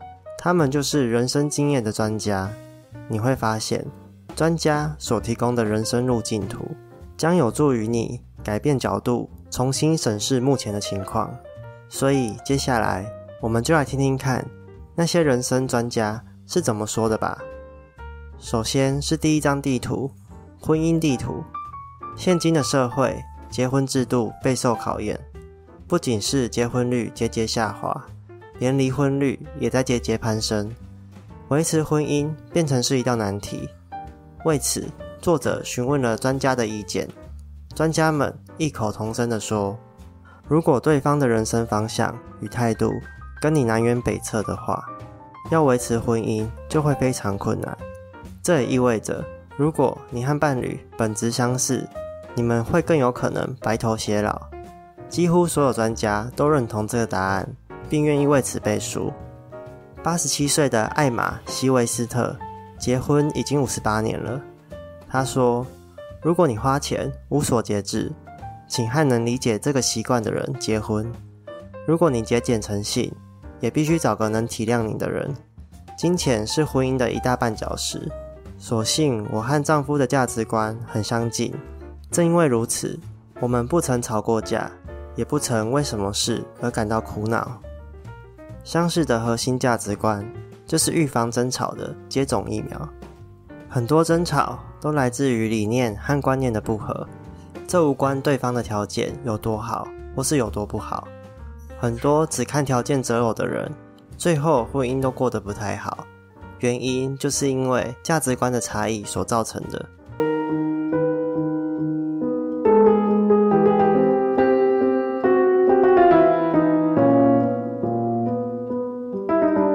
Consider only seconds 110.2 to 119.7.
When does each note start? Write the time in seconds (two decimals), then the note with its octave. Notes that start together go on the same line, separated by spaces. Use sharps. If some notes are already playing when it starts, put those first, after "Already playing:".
Already playing: D#3 A#4
110.49 D#3
110.92 D#3 B4
111.35 D#3
111.78 D#3
112.21 B3
112.65 G#3 A4
112.86 G#4
113.08 G#3
113.30 G#4
113.51 E3 G4
113.66 G#4
113.79 G4
113.95 C4
114.37 C4 G4
114.81 C4
115.24 C4 F#4
115.67 C4 G4
115.83 F#4
115.97 F4
116.11 E3 E4
116.53 E3 D#4
116.97 A#2 C#4
117.40 B3
117.83 A#2
118.26 B3
118.70 B3
119.13 G3
119.29 E4
119.42 D#4
119.56 G3 D4